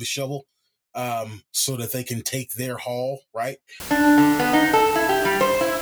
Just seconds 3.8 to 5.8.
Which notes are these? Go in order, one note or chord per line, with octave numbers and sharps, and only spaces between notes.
D4
D3
B3
D#4
A4
E4
G4
G3
C5
E4